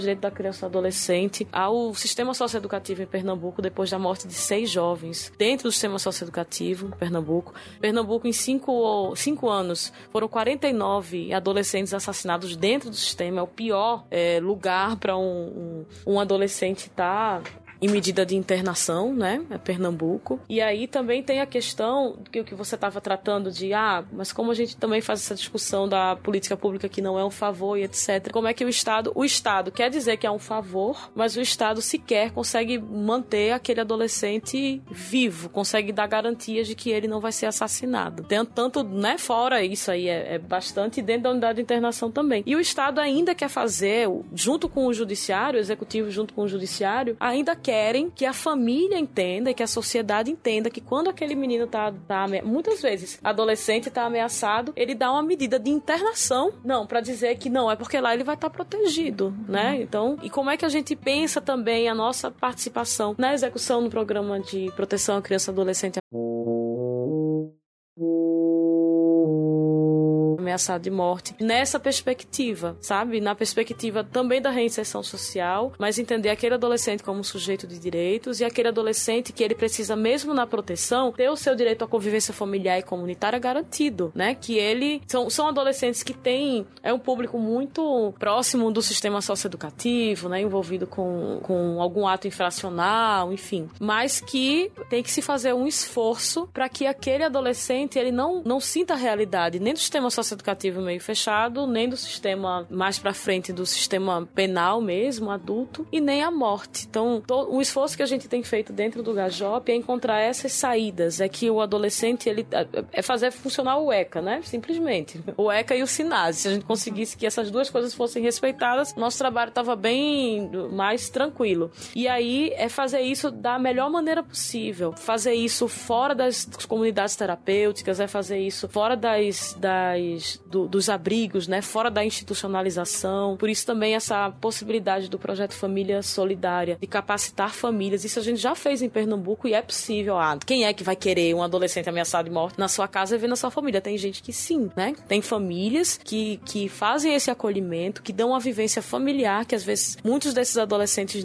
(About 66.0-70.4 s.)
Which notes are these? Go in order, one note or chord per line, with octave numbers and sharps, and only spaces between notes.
A#2
A#2
B2
D#3
E3
D#3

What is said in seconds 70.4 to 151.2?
ameaçado de morte nessa perspectiva, sabe? Na perspectiva também da reinserção social, mas entender aquele adolescente como sujeito de direitos e aquele adolescente que ele precisa mesmo na proteção ter o seu direito à convivência familiar e comunitária garantido, né? Que ele são, são adolescentes que têm é um público muito próximo do sistema socioeducativo, né? Envolvido com, com algum ato infracional, enfim, mas que tem que se fazer um esforço para que aquele adolescente ele não não sinta a realidade nem do sistema socioeducativo meio fechado, nem do sistema mais para frente do sistema penal mesmo, adulto, e nem a morte. Então, o esforço que a gente tem feito dentro do Gajop é encontrar essas saídas, é que o adolescente adolescente, ele é fazer funcionar o ECA, né? Simplesmente. O ECA e o SINASE. Se a gente conseguisse que essas duas coisas fossem respeitadas, nosso trabalho estava bem mais tranquilo. E aí é fazer isso da melhor maneira possível. Fazer isso fora das comunidades terapêuticas, é fazer isso fora das, das do, dos abrigos, né? Fora da institucionalização. Por isso também essa possibilidade do projeto Família Solidária de capacitar famílias. Isso a gente já fez em Pernambuco e é possível. Ah, quem é que vai querer um adolescente adolescente ameaçado de morte na sua casa ver na sua família. Tem gente que sim, né? Tem famílias que, que fazem esse acolhimento, que dão uma vivência familiar que às vezes muitos desses adolescentes